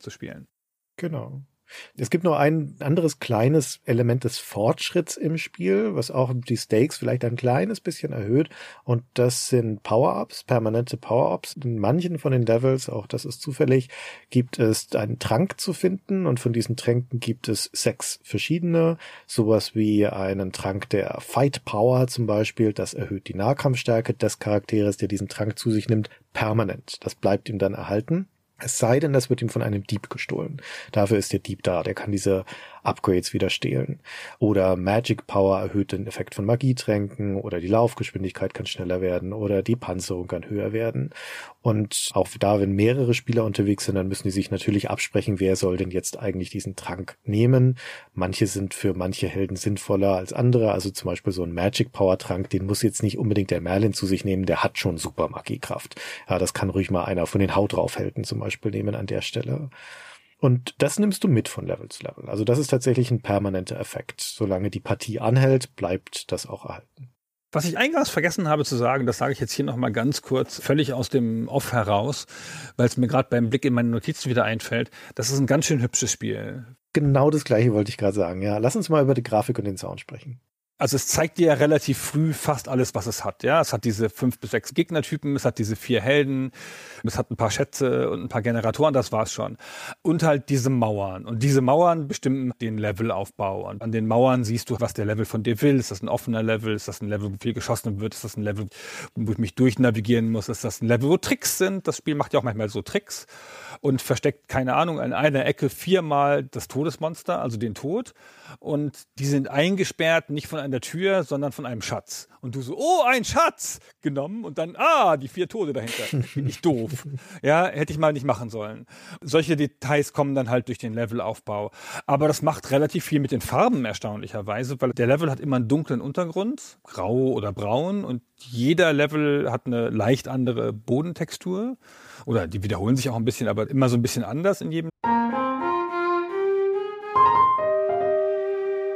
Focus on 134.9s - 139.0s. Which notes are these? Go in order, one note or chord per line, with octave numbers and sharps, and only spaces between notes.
A#3 A#5
C4 G#5
F4 A#5
F4
G4
G#4
G#4
C6
A#5
C6
G4 D#5
F5
D#5